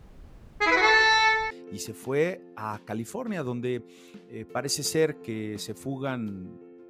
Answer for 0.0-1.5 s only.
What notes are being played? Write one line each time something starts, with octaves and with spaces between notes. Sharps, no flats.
G#4
E4
B4
F#4
A4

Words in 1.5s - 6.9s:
y se fue a California, donde eh, parece ser que se fugan